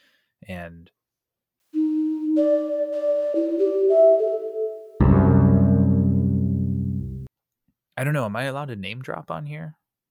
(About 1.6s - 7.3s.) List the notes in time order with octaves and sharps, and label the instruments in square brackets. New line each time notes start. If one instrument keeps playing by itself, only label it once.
[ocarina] D#4
D5
D5
E4
G4
E5
A4
[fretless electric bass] C2 F#2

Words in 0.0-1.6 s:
and